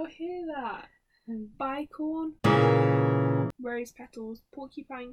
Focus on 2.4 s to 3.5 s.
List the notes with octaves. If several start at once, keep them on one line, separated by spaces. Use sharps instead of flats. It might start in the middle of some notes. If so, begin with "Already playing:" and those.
A#2 C#3 E3 A#3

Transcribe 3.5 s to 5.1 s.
rose petals, porcupine